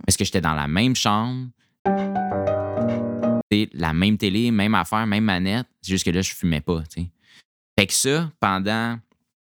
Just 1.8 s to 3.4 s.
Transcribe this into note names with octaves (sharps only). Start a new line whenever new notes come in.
G3 G5
F#5
G2
D#5
A#2 D#5
A#2 D#5